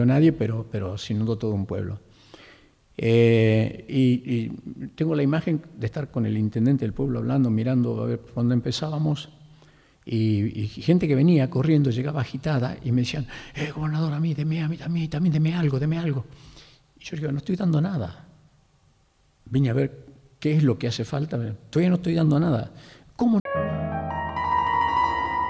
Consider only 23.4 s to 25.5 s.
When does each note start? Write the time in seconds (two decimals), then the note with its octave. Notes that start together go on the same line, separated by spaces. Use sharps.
23.45 C#5
23.54 E2 D#3 G#3 D#5
23.73 E5
23.92 G5
24.10 A#5
24.29 A#5
24.36 B5
24.44 A#5
24.52 B5
24.58 A#5
24.67 B5
24.74 A#5
24.81 B5
24.88 A#5
24.97 B5
25.04 A#5
25.11 B5
25.18 A#5
25.26 B5
25.33 A#5